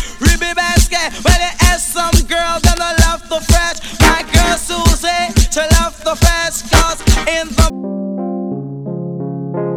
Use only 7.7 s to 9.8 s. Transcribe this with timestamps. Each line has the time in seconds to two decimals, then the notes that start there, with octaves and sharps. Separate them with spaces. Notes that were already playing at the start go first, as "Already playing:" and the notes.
Already playing: G3 C4 F4
7.84 G3
8.18 C4 F4
8.51 C#3
8.86 F3 G#3
9.20 C#3
9.54 F3 G#3